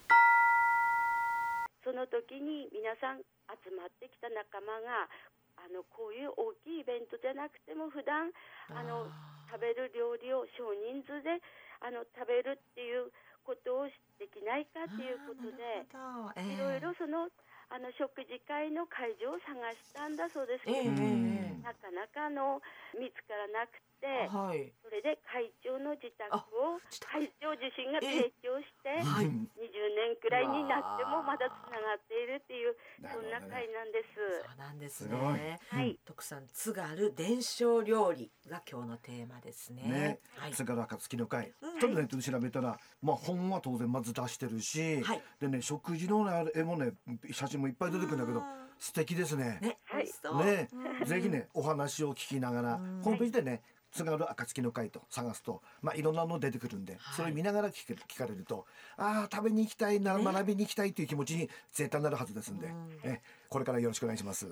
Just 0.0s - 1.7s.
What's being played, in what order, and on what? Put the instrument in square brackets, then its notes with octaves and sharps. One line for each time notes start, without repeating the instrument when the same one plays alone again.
[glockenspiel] A#5 F6 B6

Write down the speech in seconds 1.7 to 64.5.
その時に皆さん集まってきた仲間があのこういう大きいイベントじゃなくても普段あの食べる料理を少人数であの食べるっていうことをできないかっていうことでいろいろそのあの食事会の会場を探したんだそうです。けど、なかなかあの見つからなくて。はい。で会長の自宅を会長自身が提供して。はい。20年くらいになってもまだつながっているっていう そんな会なんです。そうなんですすごいね。はい、徳さん津軽伝承料理が今日のテーマですね。ねはい。津軽暁の会、うんちょっとネットで調べたら、まあ本は当然まず出してるし、はいでね食事のねあれ絵もね写真もいっぱい出てくるんだけどうん素敵ですね。ね、はい。ねうんぜひねお話を聞きながら、うんホームページでね津軽暁の会と探すと、まあ、いろんなの出てくるんで、はい。それ見ながら聞け聞かれるとああ食べに行きたいな、ね。学びに行きたいという気持ちに絶対なるはずですんで、うん。えこれからよろしくお願いします。